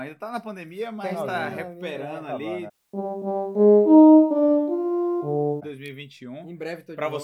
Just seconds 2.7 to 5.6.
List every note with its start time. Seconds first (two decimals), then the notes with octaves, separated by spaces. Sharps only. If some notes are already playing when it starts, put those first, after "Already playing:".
2.94 G3
3.23 G3
3.56 G#3
3.86 D#4
4.31 D4
4.69 F4
5.23 D3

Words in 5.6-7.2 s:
2021. Em breve tô de Pra volta.